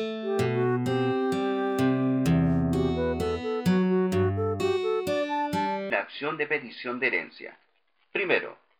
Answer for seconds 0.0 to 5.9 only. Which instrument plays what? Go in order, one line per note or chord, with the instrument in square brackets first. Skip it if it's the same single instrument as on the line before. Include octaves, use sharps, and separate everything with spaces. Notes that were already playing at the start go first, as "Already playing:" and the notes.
Already playing: [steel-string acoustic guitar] A3
[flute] G4
[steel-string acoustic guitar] B2
[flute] F#4
[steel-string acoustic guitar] C4 [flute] G4
[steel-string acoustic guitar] G3
C3
E2
[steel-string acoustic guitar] F#4 [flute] G4
[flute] B4
[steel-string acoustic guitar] B3 [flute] A4
[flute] A4
[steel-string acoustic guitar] F#3 [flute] F#4
[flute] F#4
[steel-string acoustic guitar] G2 [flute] F#4
[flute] A4
[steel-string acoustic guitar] F#4 [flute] G4
[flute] A4
[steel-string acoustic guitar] D4 [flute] D5
[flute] A5
[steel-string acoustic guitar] G3 [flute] A5